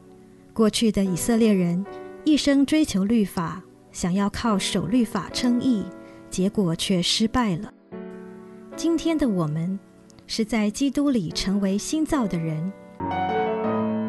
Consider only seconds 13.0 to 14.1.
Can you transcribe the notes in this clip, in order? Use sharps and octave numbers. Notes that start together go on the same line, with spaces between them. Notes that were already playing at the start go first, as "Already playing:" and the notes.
Already playing: F#2 E3
F#5
A3 F#5
E5
A2 D#5